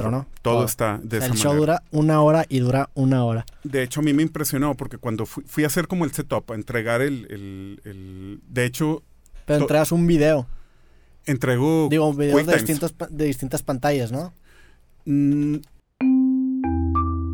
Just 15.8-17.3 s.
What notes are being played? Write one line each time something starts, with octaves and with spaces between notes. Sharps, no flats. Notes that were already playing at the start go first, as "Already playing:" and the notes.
C4
E2
D6